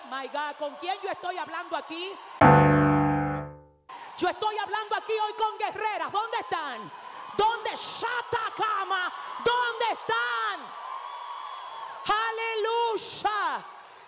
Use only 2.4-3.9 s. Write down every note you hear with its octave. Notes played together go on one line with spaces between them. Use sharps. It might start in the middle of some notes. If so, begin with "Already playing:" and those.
D2 G2